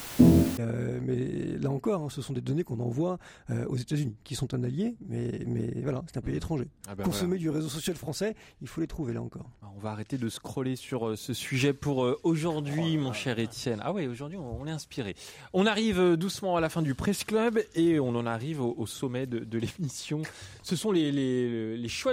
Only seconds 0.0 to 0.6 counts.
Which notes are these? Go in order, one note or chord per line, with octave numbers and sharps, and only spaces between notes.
F1 E2 E3